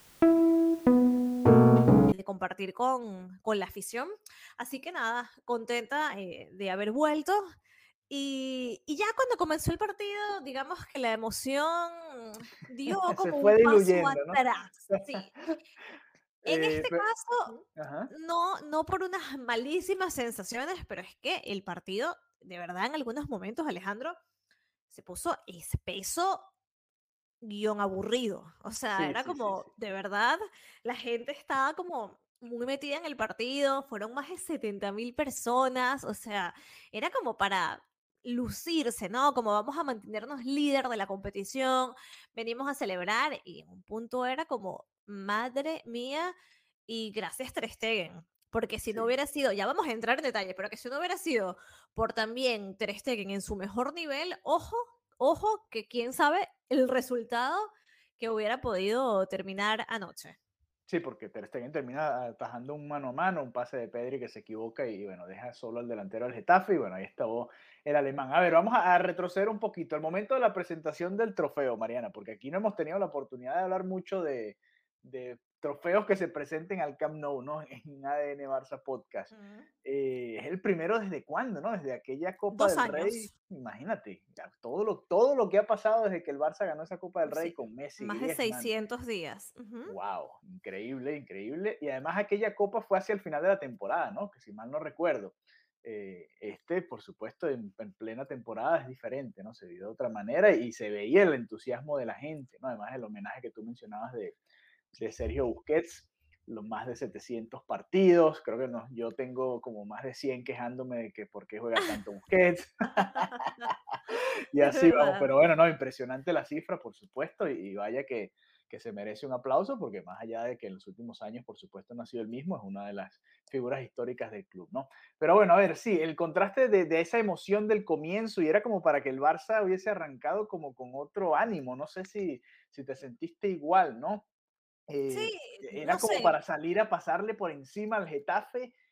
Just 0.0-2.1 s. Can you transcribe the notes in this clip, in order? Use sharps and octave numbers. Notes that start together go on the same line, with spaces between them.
E4
B3
B2 A3 A#3
B1 C#3 G#3